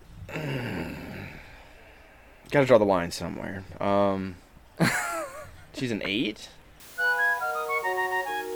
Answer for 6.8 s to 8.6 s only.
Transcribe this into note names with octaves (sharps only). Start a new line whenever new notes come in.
B4 F5 G#5 B5 F#6
G#6
A#4 D#5 F#5 F6
D#6
C#6
F#4 C#5 F#5 A#5 C#6
A#5
A#5
D#4 F#4 A#4 G#5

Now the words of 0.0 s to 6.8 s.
Got to draw the line somewhere. Um, she's an eight